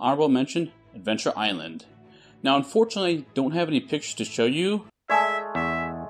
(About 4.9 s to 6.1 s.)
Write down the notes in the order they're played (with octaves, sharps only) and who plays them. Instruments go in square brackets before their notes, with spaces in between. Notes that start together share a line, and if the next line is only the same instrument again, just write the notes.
[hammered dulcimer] G#3 A3 [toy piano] D5 G#5 A5 [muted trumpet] E5
[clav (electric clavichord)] E2 [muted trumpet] E5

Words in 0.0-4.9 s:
honorable mention Adventure Island. Now, unfortunately, I don't have any pictures to show you